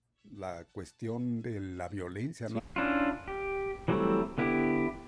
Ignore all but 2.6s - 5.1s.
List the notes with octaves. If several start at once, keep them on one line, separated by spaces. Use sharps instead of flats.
C#4 D4 E4 F4
G4
E3 F#3 G3 A3 C4
D3 B3 E4 G4